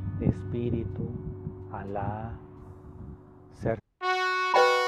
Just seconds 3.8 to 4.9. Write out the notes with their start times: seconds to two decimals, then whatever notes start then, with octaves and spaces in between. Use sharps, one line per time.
4.02 F#4
4.53 F#4 B4 D#5 G5 B5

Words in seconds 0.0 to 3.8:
espíritu, Alá, ser